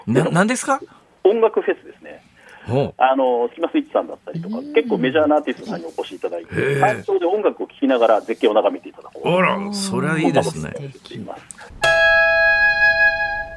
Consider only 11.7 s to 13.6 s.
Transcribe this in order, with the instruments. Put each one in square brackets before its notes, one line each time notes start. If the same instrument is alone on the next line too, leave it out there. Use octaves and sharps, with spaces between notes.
[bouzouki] E5 [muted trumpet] G#5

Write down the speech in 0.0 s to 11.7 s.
ななんですか？音楽フェスですね。あのスキマスイッチさんだったりとか、結構メジャーなアーティストさんにお越しいただいて、山頂で音楽を聴きながら絶景を眺めていただこう。あら、それはいいですね。